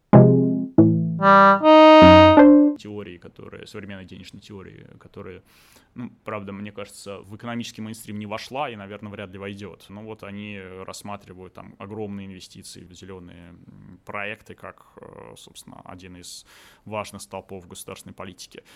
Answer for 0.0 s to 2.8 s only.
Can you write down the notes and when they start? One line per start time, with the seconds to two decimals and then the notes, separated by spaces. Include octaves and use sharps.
0.13 C3 F3 G#3
0.78 A2 E3
1.21 G3
1.63 D#4
2.02 F#2
2.37 D4 C5